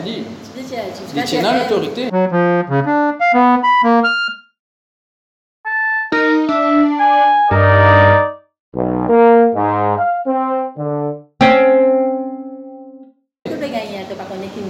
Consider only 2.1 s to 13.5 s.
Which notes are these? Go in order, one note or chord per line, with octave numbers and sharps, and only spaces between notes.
F#3
F3
C#3
D4
F5
B3
B5
A#3
F6
A5
D#4 A#4
D4 E5
G#5
G2 D#4 A#4 D5
B1
A#3
G#2
F5
C4
D3
C4 C#4